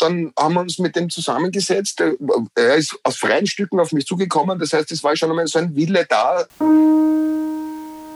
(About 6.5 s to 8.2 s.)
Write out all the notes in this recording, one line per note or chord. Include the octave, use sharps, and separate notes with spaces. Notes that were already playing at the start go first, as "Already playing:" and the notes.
D#4